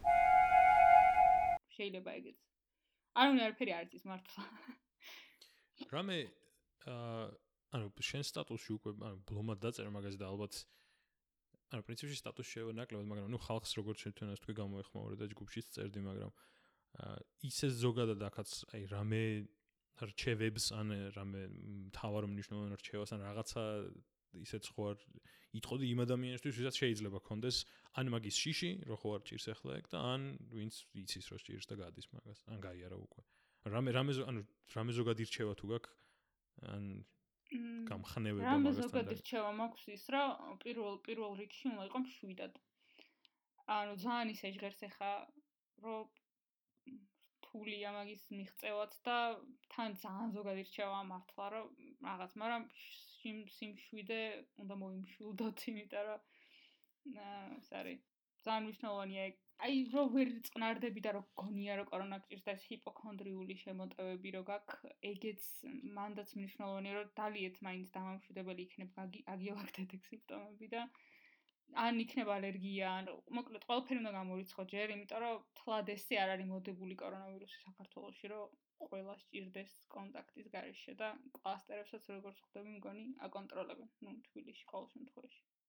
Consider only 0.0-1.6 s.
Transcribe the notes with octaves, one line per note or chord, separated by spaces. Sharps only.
F5 F#5 G#5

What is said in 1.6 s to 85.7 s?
შეიძლება ეგეც. არ უნდა არაფერი არ იცის მართლა. რამე აა ანუ შენ სტატუსი უკვე ანუ ბლომად დაწერა მაგაზე და ალბათ ანუ პრინციპში სტატუსი შეიძლება ნაკლებად, მაგრამ ნუ ხალხს როგორც შეთვენას თქვი გამოეხმაურე და ჯგუფშიც წერდი, მაგრამ აა ისე ზოგადად ახაც აი რამე რჩევებს ან რამე თავარ მნიშვნელოვან რჩევას ან რაღაცა ისეც ხო არ იტყოდი იმ ადამიანისთვის, ვისაც შეიძლება კონდეს ან მაგის შიში, რო ხო არ ჭირს ახლა ეგ და ან ვინც იცის რომ ჭირს და გადის მაგას, ან გაიარა უკვე. რამე რამე ანუ რამე ზოგადად ირჩევა თუ გაქვს ან გამხნევება მაგასთან. რამე ზოგადად ირჩევა მაქვს ის, რომ პირველ პირველ რიგში უნდა იყოს შვიდად. ანუ ძალიან ისე ჟღერს ახლა რომ რთულია მაგის მიღწევაც და თან ძალიან ზოგადი რჩევა მართლა რომ რაღაც, მაგრამ სიმ სიმშვიდე უნდა მოიმშულდოთ, იმიტომ რომ აა სარი. ძალიან მნიშვნელოვანია აი რო ვერ წყნარდები და რო გონია რომ კორონა გჭირს და ეს ჰიპოქონდრიული შემოტევები რო გაქვს, ეგეც მანდაც მნიშვნელოვანია რომ დალიეთ მაინც დამამშვიდებელი იქნებ აგიოვაგდეთ ეგ სიმპტომები და ან იქნება ალერგია, ან მოკლედ ყველაფერი უნდა გამორიცხო ჯერ, იმიტომ რომ თლად ესე არ არის მოდებული კორონავირუსი საქართველოში, რომ ყველა სჭირდეს კონტაქტის გარეშე და კლასტერებსაც როგორც ხვდები, მგონი აკონტროლებენ, ну, თბილისში ყოველ შემთხვევაში.